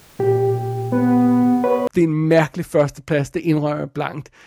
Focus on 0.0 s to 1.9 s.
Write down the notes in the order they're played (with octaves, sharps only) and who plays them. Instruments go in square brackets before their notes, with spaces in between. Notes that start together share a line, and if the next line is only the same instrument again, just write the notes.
[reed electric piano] A#2 G4
[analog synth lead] B3
[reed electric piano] B4 C#5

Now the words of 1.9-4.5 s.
Det er en mærkelig førsteplads, det indrømmer blankt.